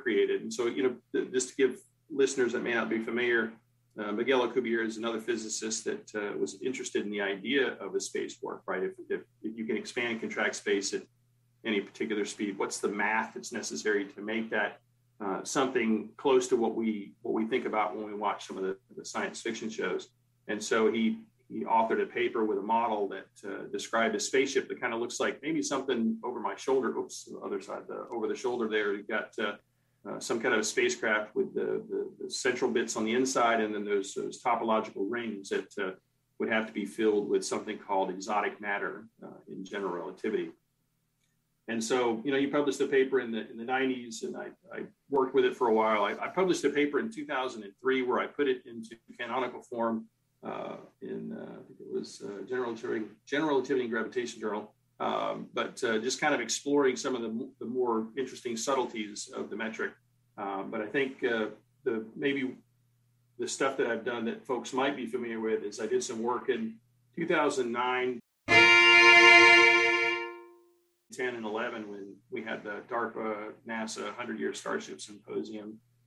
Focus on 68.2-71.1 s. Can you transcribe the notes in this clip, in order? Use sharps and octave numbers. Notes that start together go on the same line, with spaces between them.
F4 A#4